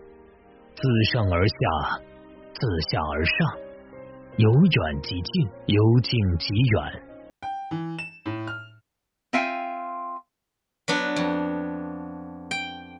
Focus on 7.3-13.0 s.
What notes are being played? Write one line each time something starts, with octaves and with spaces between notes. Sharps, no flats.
G5
E3
E7
A2
F6
C4 F4 E5 F5 G5 G#5
F#3 B3 D4
F2
G5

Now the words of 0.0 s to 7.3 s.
自上而下，自下而上，由远及近，由近及远，